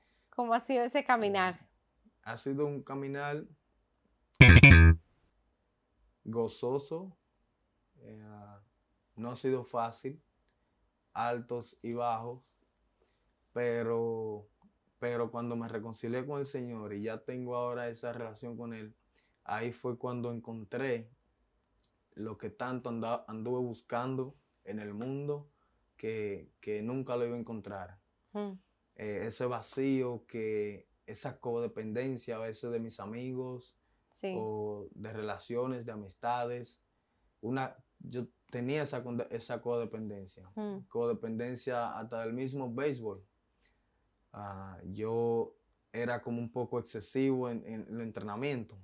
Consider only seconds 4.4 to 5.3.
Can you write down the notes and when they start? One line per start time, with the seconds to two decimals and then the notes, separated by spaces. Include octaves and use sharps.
4.41 B2
4.48 E2
4.56 A2
4.63 C#3
4.70 E2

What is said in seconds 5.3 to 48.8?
gozoso, eh, no ha sido fácil, altos y bajos, pero, pero cuando me reconcilié con el Señor y ya tengo ahora esa relación con Él, ahí fue cuando encontré lo que tanto anduve buscando en el mundo que, nunca lo iba a encontrar. Hmm. Eh, ese vacío, que esa codependencia a veces de mis amigos o de relaciones, de amistades. Una, yo tenía esa, esa codependencia, hmm. codependencia hasta del mismo béisbol. Ah, yo era como un poco excesivo en, el entrenamiento.